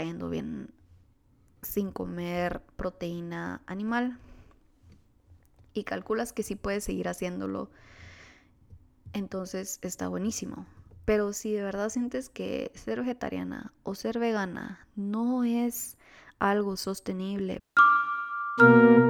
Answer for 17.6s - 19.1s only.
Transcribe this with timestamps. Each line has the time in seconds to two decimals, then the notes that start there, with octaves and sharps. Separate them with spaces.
17.77 D6 F6
18.60 B2 A#3 A#4 F6